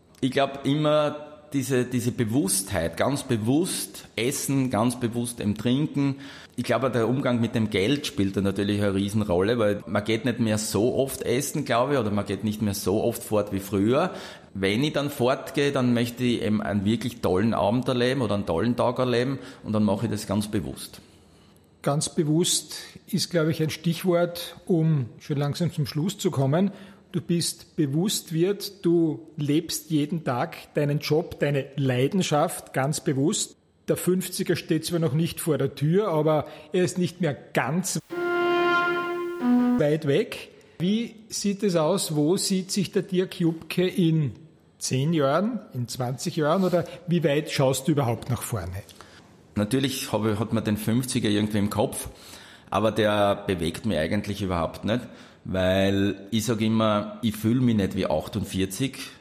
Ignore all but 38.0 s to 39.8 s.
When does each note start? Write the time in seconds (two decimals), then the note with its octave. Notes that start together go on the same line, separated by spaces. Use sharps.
38.15 F4
39.41 B3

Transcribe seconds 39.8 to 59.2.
weit weg. Wie sieht es aus? Wo sieht sich der Dirk Jubke in 10 Jahren, in 20 Jahren oder wie weit schaust du überhaupt nach vorne? Natürlich hat man den 50er irgendwie im Kopf aber der bewegt mich eigentlich überhaupt nicht, weil ich sage immer, ich fühle mich nicht wie 48.